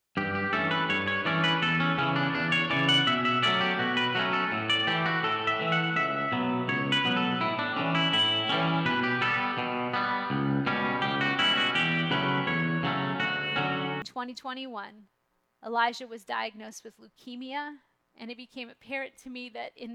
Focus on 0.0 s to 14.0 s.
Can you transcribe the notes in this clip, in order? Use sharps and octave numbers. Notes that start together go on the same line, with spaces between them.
G2 G4
G4
E3 A3 C#4 A4
B4
G2 C#5
C#5
E3 A3 C#4 D5
B4
E2 A4
C#4
C#3 E3 C#4
D4
E2 D4
C#5
C#3 E3 D5
F#5
B2 E5
E5
F#3 A3 C#4 D5
G4
B2 F#4
B4
F#3 A3 C#4 F#4
A4
A2
D5
E3 A3 G4
F#4
A2 A4
E5
E3 A3
F#5
C#2 E5
B2 F#3 B3
C#2 C#5
B4
B2 F#3 B3
A4
A2 E4
D4
E3 G3 C#4 D4
E4
A2 E4
E3 G3 C#4
B2 B4
G4
G3 B3 A4
B2
G3 B3
C#2
B2 G3 C#4
C#2 G4
F#4
B2 G3 C#4 E4
F#4
E2 G4
C#3 F#3 A3 C#4 B4
E2 C#5
C#3 F#3 A3 C#4
D2 F#4
D3 F#3 C#4